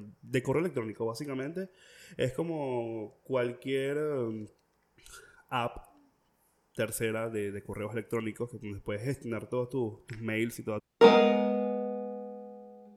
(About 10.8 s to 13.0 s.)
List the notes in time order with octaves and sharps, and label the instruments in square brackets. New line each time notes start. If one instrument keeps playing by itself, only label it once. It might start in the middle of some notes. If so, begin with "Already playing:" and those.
[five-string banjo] G#3 B3 A#4